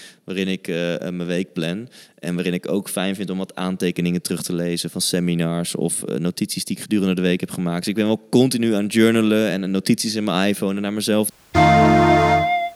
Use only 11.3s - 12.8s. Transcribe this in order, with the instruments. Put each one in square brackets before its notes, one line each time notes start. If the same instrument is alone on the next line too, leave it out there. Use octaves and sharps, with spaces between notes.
[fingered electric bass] F2 D#3 [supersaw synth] A3 D#4 F4 [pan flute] F5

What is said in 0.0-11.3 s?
waarin ik eh, eh, mijn week plan. En waarin ik ook fijn vind om wat aantekeningen terug te lezen van seminars of notities die ik gedurende de week heb gemaakt. Dus ik ben wel continu aan journalen en notities in mijn iPhone en naar mezelf